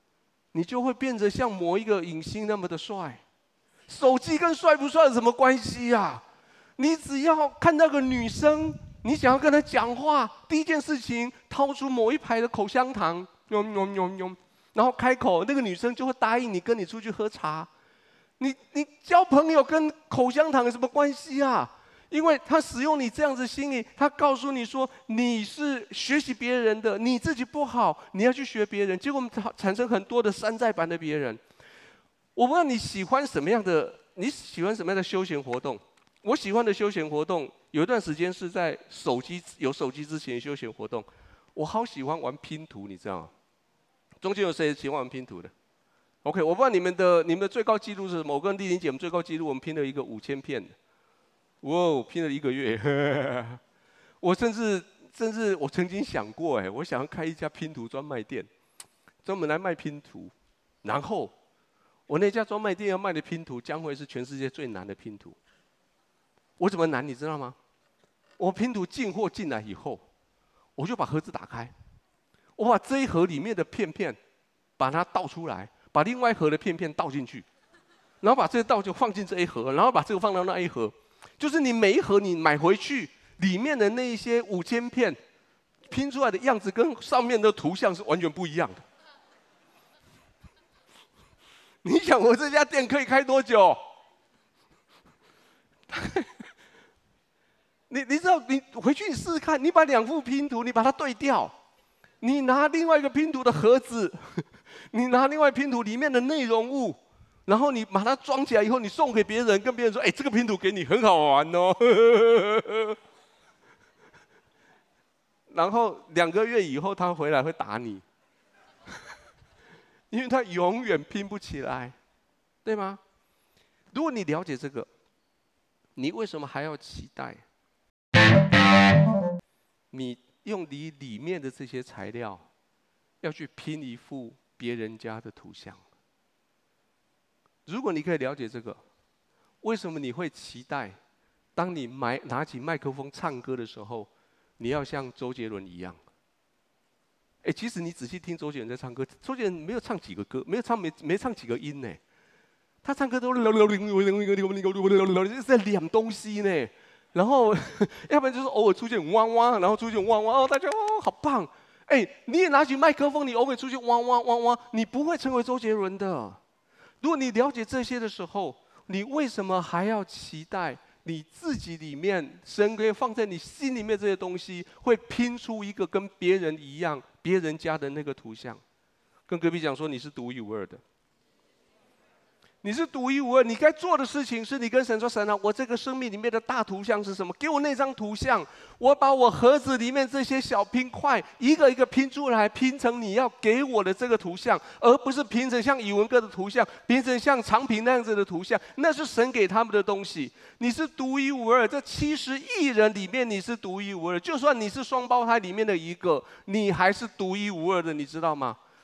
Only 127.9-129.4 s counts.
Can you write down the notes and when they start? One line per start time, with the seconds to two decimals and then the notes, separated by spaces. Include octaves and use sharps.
128.15 A2 F3
128.33 G3
128.53 G2 F3
128.72 G3
128.91 G3
129.06 A3
129.13 G3
129.21 F3